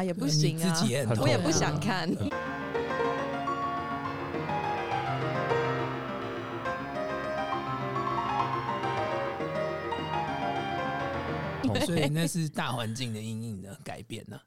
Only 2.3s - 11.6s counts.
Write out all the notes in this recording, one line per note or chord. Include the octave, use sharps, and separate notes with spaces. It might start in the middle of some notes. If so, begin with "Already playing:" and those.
D#2 C5
C#3
G3
D#2 A#4
D#2 C5
A#4
C#3 C5
D#2 C#5
C#3 F5
F3 C#6
D#2
D#2
C#3
G1 C6
F2
D#3
G3 G#5
G1 G#5
F2 G5
C2 G5
C3 F5
D#3 D#5
G3 C5
C2 A#4
C3
A#1
A#2
G3
A#1
A#1
A#2
C#2 C5
C#3
G3 D#5
C#2 C5
C#2 D#5
C#3 G5
C#2 C6
C3
G3
C#2 C#6
C6
C#2
A#5
C3 G#5
C2 C6
A#2 C6
G3 A#5
C2 G5
C2 D#5
A#2 C#5
F2
D#3 C#5
G3 D#5
F2
F2
A#5
D#3
C#2 G#5
C#3 G5
G3 F5
C#2 G5
C#2
C5
C#3
F1 C#5
D#2
D#3
G3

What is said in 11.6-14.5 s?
所以那是大环境的阴影的改变呢、啊。